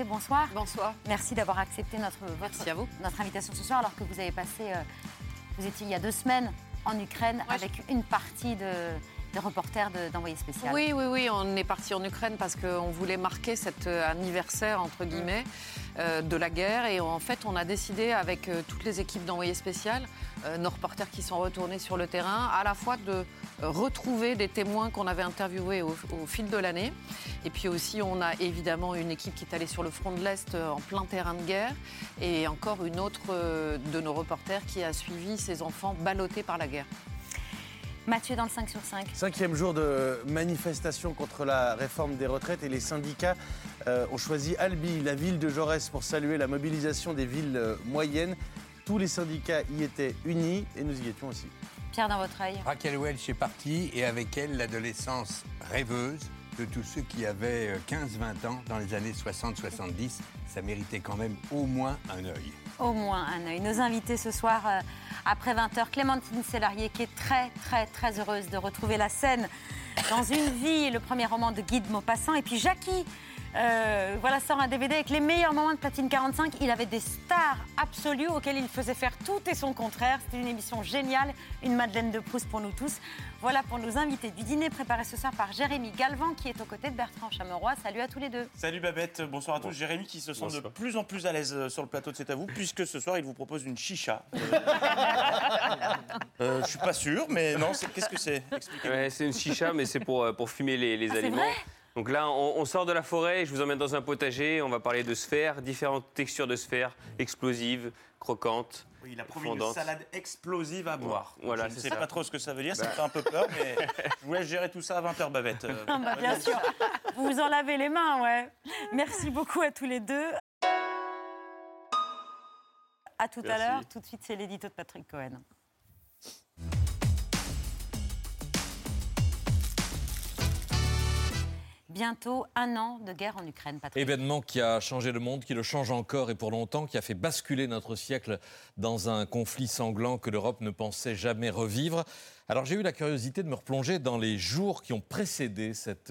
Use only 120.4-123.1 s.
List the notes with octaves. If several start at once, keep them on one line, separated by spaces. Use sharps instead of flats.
E4 F#4 C#5 G5
D#6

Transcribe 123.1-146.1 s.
À tout à l'heure. Tout de suite, c'est l'édito de Patrick Cohen. Bientôt un an de guerre en Ukraine. Patrick. Événement qui a changé le monde, qui le change encore et pour longtemps, qui a fait basculer notre siècle dans un conflit sanglant que l'Europe ne pensait jamais revivre. Alors j'ai eu la curiosité de me replonger dans les jours qui ont précédé cette